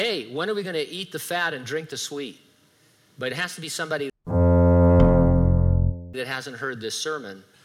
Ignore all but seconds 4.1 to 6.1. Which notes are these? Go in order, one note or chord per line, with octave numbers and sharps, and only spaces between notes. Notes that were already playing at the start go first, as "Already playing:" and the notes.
F2
F1